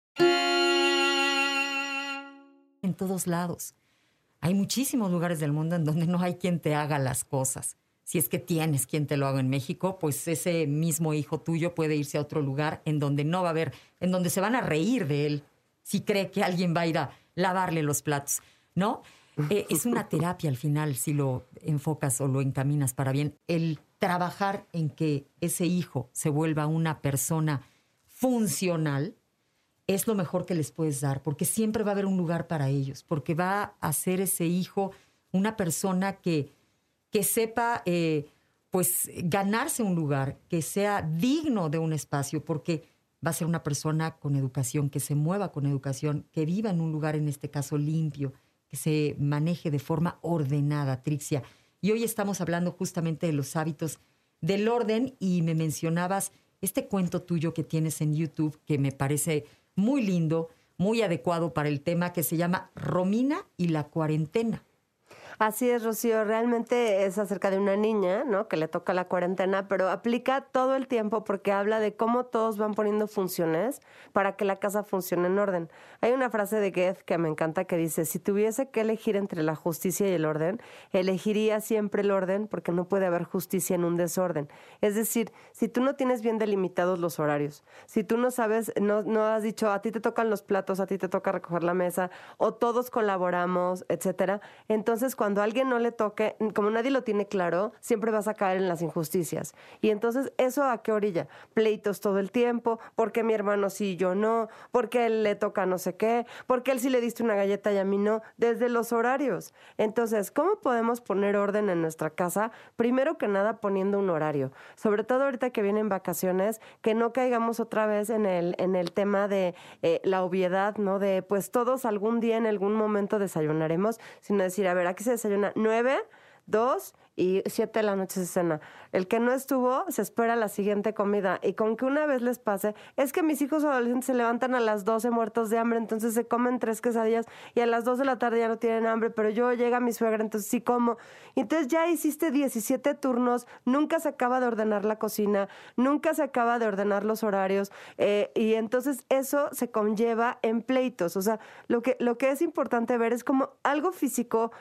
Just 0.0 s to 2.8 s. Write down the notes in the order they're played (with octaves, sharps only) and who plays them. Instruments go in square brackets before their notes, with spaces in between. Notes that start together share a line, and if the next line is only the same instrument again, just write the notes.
[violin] C#4 F6 [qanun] F4